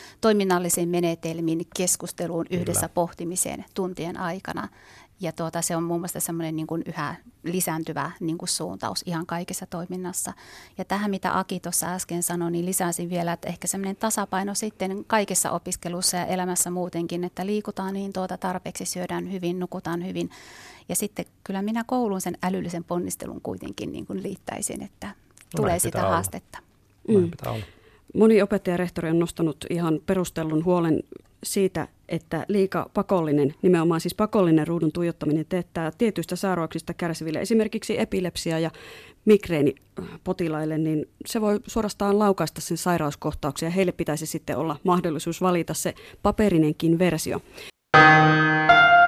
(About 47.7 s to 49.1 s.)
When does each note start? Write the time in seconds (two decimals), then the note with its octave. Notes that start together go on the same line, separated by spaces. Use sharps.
47.94 D#3 D#6
48.69 F5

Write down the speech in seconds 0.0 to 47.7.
toiminnallisiin menetelmiin, keskusteluun, yhdessä Kyllä. pohtimiseen tuntien aikana. Ja tuota, se on muun muassa semmoinen niin kuin yhä lisääntyvä niin kuin suuntaus ihan kaikessa toiminnassa. Ja tähän, mitä Aki tuossa äsken sanoi, niin lisäsin vielä, että ehkä semmoinen tasapaino sitten kaikessa opiskelussa ja elämässä muutenkin, että liikutaan niin tuota tarpeeksi, syödään hyvin, nukutaan hyvin. Ja sitten kyllä minä koulun sen älyllisen ponnistelun kuitenkin niin kuin liittäisin, että no, tulee sitä olla. haastetta. Mm. Moni opettajarehtori on nostanut ihan perustellun huolen siitä, että liika pakollinen, nimenomaan siis pakollinen ruudun tuijottaminen teettää tietyistä sairauksista kärsiville, esimerkiksi epilepsia ja migreenipotilaille, niin se voi suorastaan laukaista sen sairauskohtauksen ja heille pitäisi sitten olla mahdollisuus valita se paperinenkin versio.